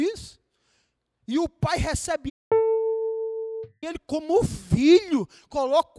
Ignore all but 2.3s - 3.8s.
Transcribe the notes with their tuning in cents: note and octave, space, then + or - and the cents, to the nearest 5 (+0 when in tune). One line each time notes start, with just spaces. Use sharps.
A4 +25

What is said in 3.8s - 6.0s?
ele como filho, coloca